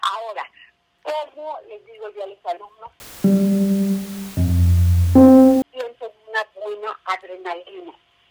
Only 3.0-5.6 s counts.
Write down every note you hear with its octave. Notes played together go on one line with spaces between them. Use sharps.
G3
F2
C4